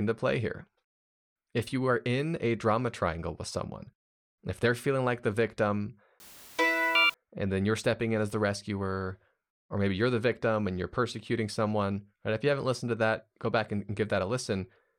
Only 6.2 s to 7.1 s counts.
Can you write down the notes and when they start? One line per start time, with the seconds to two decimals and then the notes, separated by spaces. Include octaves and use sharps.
6.59 E4 B4 E5
6.95 D6 F6